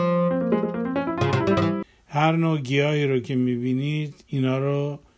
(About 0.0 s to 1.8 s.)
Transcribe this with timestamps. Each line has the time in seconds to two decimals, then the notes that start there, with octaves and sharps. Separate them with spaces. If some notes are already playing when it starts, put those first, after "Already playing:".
Already playing: F3
0.31 C4
0.41 A#3
0.52 G#3
0.63 G#3
0.74 A#3
0.85 C4
0.96 C#4
1.07 E4
1.18 F4
1.21 C#3
1.29 F4
1.33 C3
1.40 E4
1.47 G3
1.51 E4
1.57 F3
1.62 E3